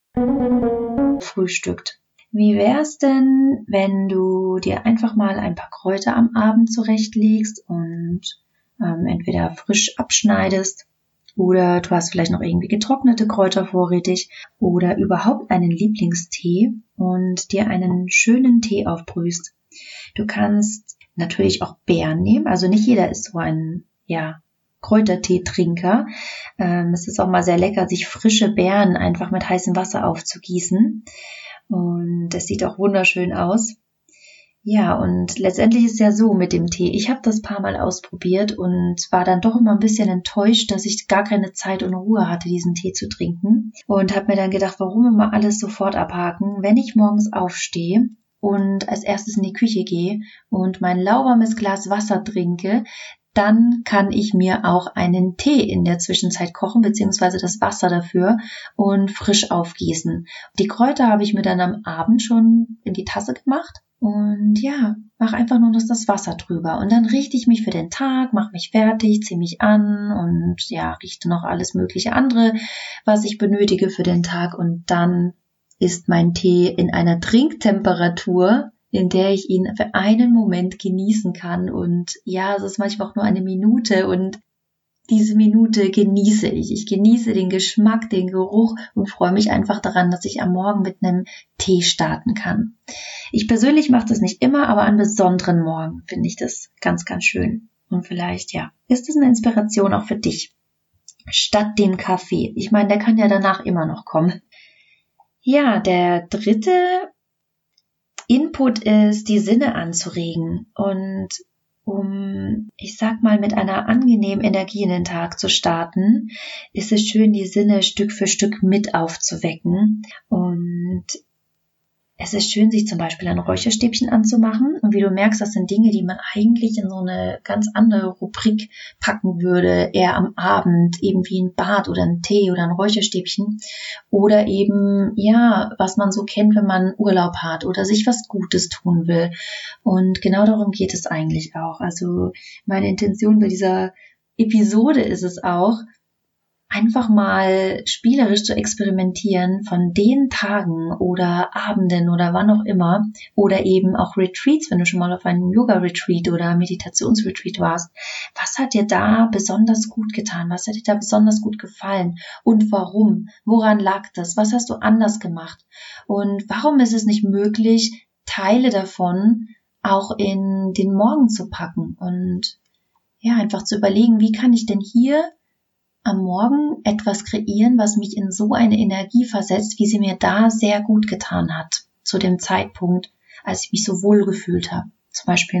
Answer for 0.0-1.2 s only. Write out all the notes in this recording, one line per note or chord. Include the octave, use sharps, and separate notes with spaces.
B3
C#4
B3
B3
A#3
C#4